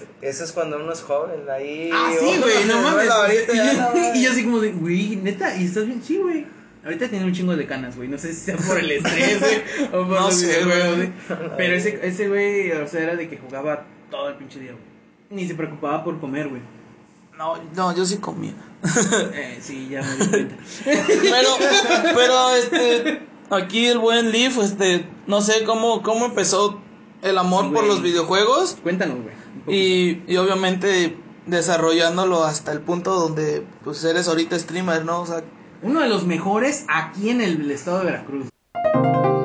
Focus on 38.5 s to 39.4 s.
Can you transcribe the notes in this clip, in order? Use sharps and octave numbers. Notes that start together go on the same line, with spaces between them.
F5
D#5
C3 D#3 A#3 C5
F5
C5
G4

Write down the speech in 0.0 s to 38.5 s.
eso es cuando uno es joven, ahí. Ah, sí, güey, no mames. Ahorita y, yo, no, y yo así como de, güey, neta, y estás bien, sí, güey. Ahorita tiene un chingo de canas, güey. No sé si sea por el estrés, güey, o por No sé, güey. Pero ese, ese güey, o sea, era de que jugaba todo el pinche día, güey. Ni se preocupaba por comer, güey. No, no, yo sí comía. Eh, sí, ya me di cuenta. Pero, pero, este, aquí el buen Leaf, este, no sé cómo, cómo empezó el amor por los videojuegos Cuéntanos, güey. y, y obviamente desarrollándolo hasta el punto donde, pues, eres ahorita streamer, ¿no? O sea, Uno de los mejores aquí en el, estado de Veracruz.